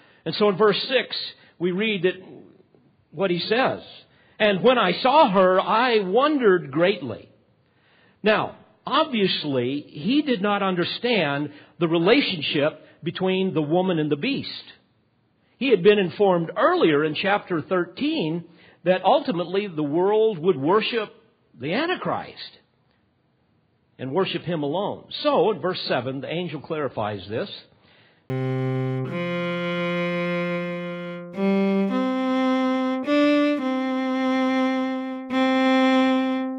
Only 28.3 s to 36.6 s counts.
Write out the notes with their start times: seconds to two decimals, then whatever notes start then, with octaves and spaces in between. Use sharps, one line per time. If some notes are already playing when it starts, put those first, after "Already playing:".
Already playing: C3
29.08 F3
31.35 G3
31.92 C4
33.06 D4
33.62 C4
35.32 C4